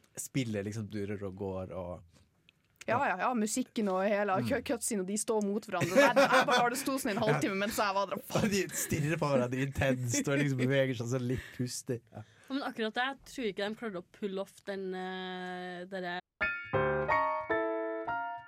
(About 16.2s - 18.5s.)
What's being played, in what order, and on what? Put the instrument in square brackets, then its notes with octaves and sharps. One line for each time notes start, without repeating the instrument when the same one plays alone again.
[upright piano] F6 G#6 A6 C#7 D#7
D2 G4 C5
D#5 A5 A#5 C#6 A#6 C#7
E4 A4 A6
F5 A#5 F6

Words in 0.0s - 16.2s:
spiller liksom durer og går og Ja, ja, ja, musikken og hele Mm. cutscene, og de står mot hverandre. Jeg, jeg bare har det stått sånn en halvtime mens jeg var der. Og de stirrer på hverandre intenst og liksom beveger seg sånn litt pustig. Ja. Men akkurat det, jeg tror ikke de klarte å pulle off den, eh, det